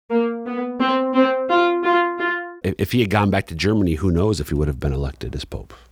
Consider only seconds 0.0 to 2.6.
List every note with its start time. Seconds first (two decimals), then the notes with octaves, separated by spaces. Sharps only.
0.11 A#3
0.46 B3
0.81 C4
1.14 C4
1.50 F4
1.84 F4
2.18 F4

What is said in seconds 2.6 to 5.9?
If he had gone back to Germany, who knows if he would have been elected as pope?